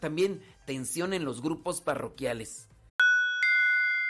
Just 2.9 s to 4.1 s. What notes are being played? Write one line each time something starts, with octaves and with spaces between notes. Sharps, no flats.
F#6
C7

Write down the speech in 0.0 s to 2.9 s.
también tensión en los grupos parroquiales,